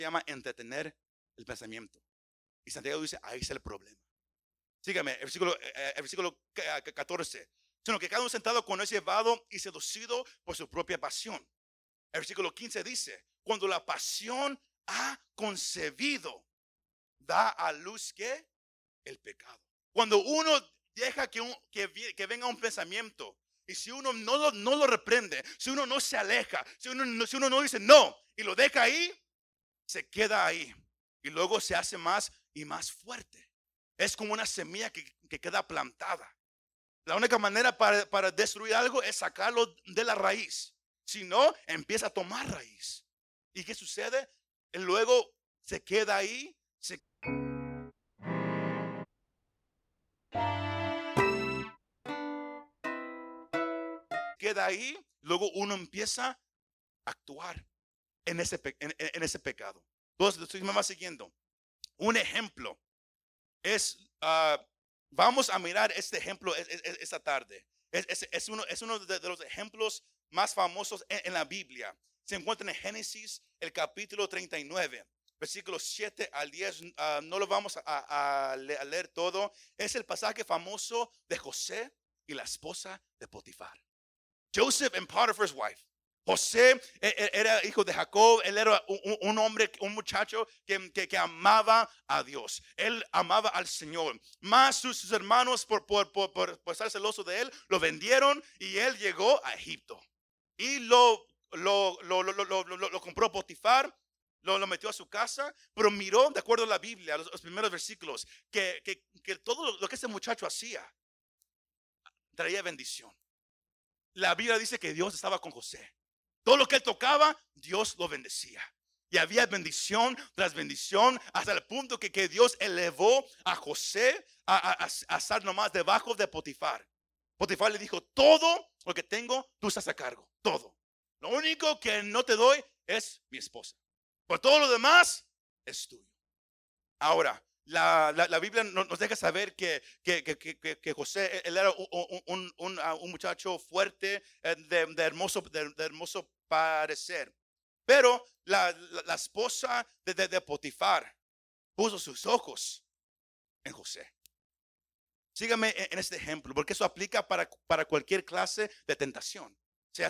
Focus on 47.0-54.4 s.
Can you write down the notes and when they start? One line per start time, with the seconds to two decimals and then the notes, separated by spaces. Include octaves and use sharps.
47.23 C#2 B3 C#7 D#7
48.22 A#2 D#3 E3 G3 G#3 C4
50.35 G2 D4 E4 F5 A#5
51.17 C2 A3 G4 A#5 B5 E6 B6
52.05 B3 D4
52.84 C4 E4 B4 D#5
53.53 E4 B4 C#5 E5
54.11 D#5 F5